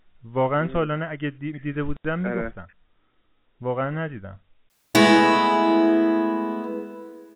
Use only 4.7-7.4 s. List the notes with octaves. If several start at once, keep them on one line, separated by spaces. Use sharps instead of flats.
G#3 A3 B3 E4